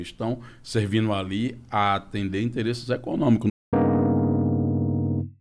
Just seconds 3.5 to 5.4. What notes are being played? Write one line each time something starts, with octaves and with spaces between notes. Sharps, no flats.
G2 C#3 A#3 B3 D#4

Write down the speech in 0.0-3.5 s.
Eles estão servindo ali a atender interesses econômicos.